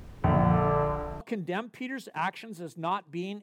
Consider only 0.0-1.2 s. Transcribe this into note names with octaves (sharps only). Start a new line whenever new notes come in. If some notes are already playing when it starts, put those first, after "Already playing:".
A#1 D3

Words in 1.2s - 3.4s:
condemned Peter's actions as not being